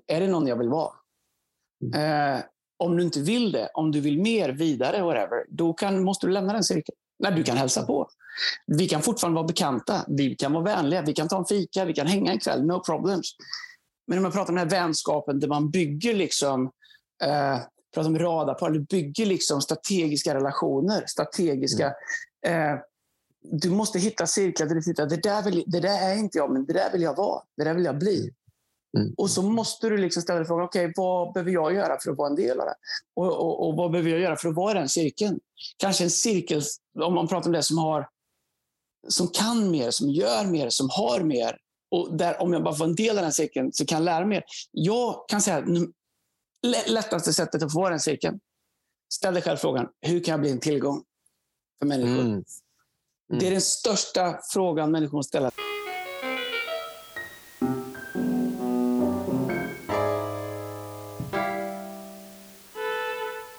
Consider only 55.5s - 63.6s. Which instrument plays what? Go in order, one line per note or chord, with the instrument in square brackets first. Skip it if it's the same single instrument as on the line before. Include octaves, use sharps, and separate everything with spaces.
[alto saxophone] G#4
F#4
C#5
C4
B4
A#4
E5
[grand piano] A#6
C3
[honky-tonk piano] G6
[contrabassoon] E1 [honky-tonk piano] F#3
[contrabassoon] B2
[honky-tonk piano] F#2 D4 G4
[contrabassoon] A1 [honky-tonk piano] C3 F#3
[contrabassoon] F1 [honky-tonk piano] C#2 G6 C#7
[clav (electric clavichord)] G#2 A4 A#5 [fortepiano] E4 G#4 D5
[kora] G3 E4 F5
[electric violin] A4 B4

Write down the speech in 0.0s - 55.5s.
är det någon jag vill vara? Mm. Uh, om du inte vill det, om du vill mer, vidare, whatever, då kan, måste du lämna den cirkeln. Nej, du kan hälsa på. Vi kan fortfarande vara bekanta, vi kan vara vänliga, vi kan ta en fika, vi kan hänga en kväll, no problems. Men om man pratar om den här vänskapen där man bygger liksom, eh, pratar om radarpar, du bygger liksom strategiska relationer. Strategiska, mm. eh, du måste hitta cirklar där du tittar, det där, vill, det där är inte jag, men det där vill jag vara. Det där vill jag bli. Mm. Och så måste du liksom ställa dig frågan, okay, vad behöver jag göra för att vara en del av det? Och, och, och, vad behöver jag göra för att vara i den cirkeln? Kanske en cirkel, om man pratar om det som har som kan mer, som gör mer, som har mer. Och där, om jag bara får en del av den cirkeln så kan jag lära mer. Jag kan säga att lättaste sättet att få den cirkeln. Ställ dig själv frågan, hur kan jag bli en tillgång för människor? Mm. Mm. Det är den största frågan människor ställer